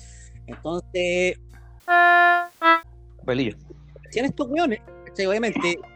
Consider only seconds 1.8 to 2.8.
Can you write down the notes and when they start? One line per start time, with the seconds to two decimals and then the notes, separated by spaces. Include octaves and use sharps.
1.89 F4
2.63 E4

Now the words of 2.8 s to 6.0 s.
Pelillo. hacían estos weones, obviamente,